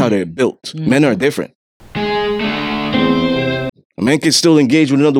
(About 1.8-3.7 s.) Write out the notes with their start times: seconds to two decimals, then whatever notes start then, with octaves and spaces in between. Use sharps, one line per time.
1.96 G#3
2.41 A3 D4
2.94 E2 C4 C5
3.34 C3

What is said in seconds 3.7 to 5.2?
A man can still engage with another